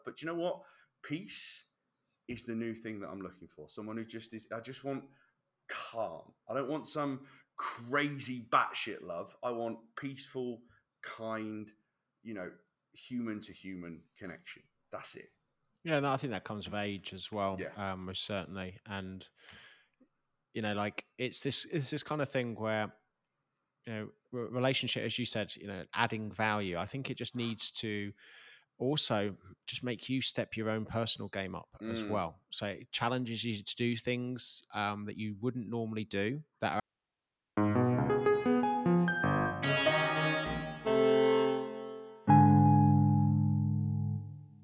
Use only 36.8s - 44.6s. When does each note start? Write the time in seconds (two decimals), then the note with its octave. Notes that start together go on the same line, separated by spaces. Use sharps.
37.57 G#2
37.75 B2
37.98 C#2
38.10 G#4
38.26 G#4
38.46 B3
38.63 G#5
38.86 F3
39.08 G6
39.23 G1
39.64 C#3 G#3 A3 C#4
39.86 D#3 F#4 G4 A#4 D#5
40.46 A#1 C4
40.85 C3 A3
42.27 G#2 D3 G#5